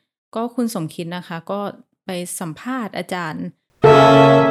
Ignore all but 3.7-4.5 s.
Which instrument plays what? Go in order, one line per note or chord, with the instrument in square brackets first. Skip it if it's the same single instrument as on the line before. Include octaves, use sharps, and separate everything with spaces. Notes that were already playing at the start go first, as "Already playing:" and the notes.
[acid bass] C#3 [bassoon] A#3 [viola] C#4 E5 [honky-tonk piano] A4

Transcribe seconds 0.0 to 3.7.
ก็คุณสมคิดนะคะ ก็ไปสัมภาษณ์อาจารย์